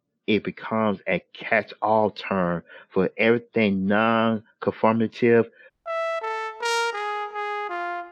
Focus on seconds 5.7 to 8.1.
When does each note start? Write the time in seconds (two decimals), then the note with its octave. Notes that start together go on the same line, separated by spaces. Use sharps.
5.86 E5
6.22 A4
6.61 A#4
6.93 G#4
7.33 G#4
7.69 F4